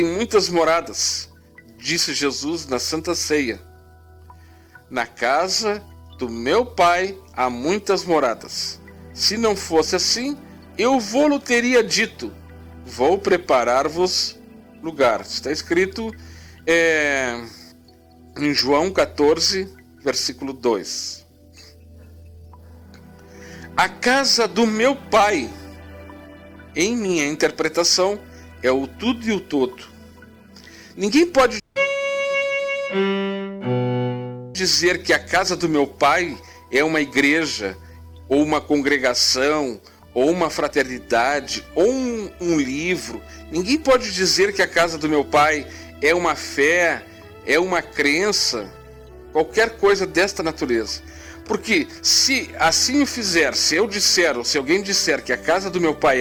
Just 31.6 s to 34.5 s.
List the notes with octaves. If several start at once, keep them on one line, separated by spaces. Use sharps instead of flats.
C#5
G3
B2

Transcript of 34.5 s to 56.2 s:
dizer que a casa do meu pai é uma igreja, ou uma congregação, ou uma fraternidade, ou um, um livro. Ninguém pode dizer que a casa do meu pai é uma fé, é uma crença, qualquer coisa desta natureza. Porque se assim o fizer, se eu disser, ou se alguém disser que a casa do meu pai